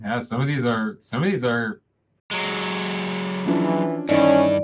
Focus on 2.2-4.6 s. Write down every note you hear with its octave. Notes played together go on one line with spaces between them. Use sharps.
F#3 G#3
E3 F3 C#4 D4
G2 D#3 E3 C#4 D#4 D5